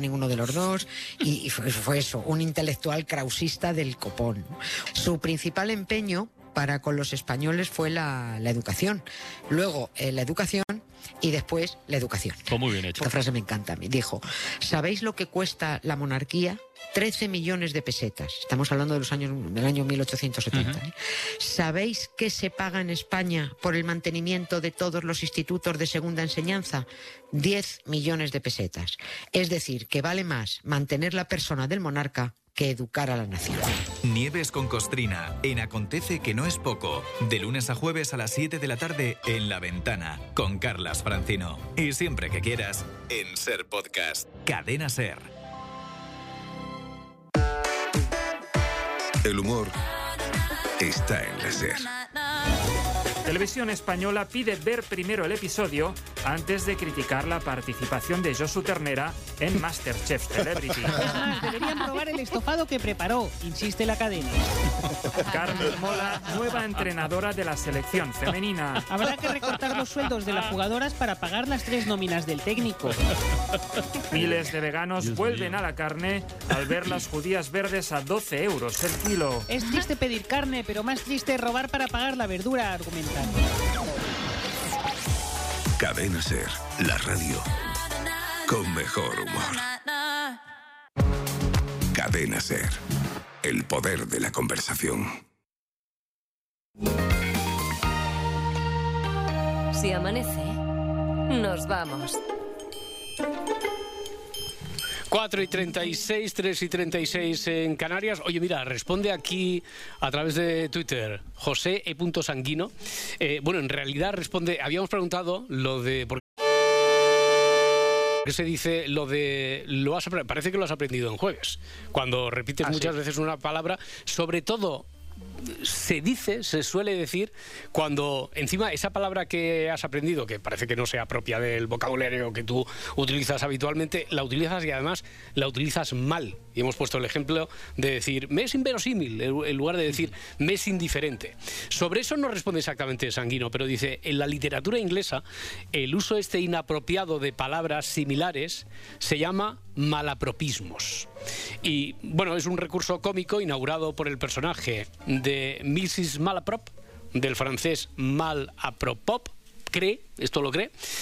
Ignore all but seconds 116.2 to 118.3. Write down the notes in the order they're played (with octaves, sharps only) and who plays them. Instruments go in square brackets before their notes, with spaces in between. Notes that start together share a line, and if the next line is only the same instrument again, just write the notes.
[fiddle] A4 D5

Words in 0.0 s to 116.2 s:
a ninguno de los dos. Y y fue, fue eso, un intelectual krausista del copón. Su principal empeño para con los españoles fue la, la educación. Luego eh, la educación y después la educación. Pues muy bien hecho. Esta frase me encanta a mí. Dijo, ¿sabéis lo que cuesta la monarquía? 13 millones de pesetas. Estamos hablando de los años, del año 1870. ¿eh? ¿Sabéis qué se paga en España por el mantenimiento de todos los institutos de segunda enseñanza? 10 millones de pesetas. Es decir, que vale más mantener la persona del monarca que educar a la nación. Nieves con Costrina en Acontece que no es poco. De lunes a jueves a las 7 de la tarde en La Ventana con Carlas Francino. Y siempre que quieras en Ser Podcast. Cadena Ser. El humor está en la SER. Televisión Española pide ver primero el episodio antes de criticar la participación de Josu Ternera en Masterchef Celebrity. Deberían probar el estofado que preparó, insiste la cadena. Carmen Mola, nueva entrenadora de la selección femenina. Habrá que recortar los sueldos de las jugadoras para pagar las tres nóminas del técnico. Miles de veganos vuelven a la carne al ver las judías verdes a 12 euros el kilo. Es triste pedir carne, pero más triste robar para pagar la verdura, argumentan. Cadena SER, la radio con mejor humor. Cadena SER, el poder de la conversación. Si amanece, nos vamos. 4 y 36, 3 y 36 en Canarias. Oye, mira, responde aquí a través de Twitter José E. Sanguino. Eh, bueno, en realidad responde, habíamos preguntado lo de, ¿por